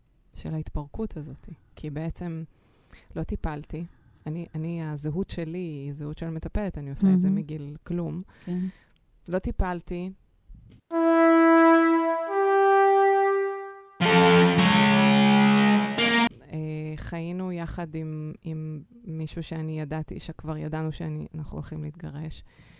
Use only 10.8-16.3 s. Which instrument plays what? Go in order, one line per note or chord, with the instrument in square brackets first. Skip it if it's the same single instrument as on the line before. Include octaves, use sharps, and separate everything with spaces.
[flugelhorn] E4
G4
[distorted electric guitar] F3 A4
G#3 C#5
A#3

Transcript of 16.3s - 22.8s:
חיינו יחד עם, עם מישהו שאני ידעתי, שכבר ידענו שאנחנו הולכים להתגרש.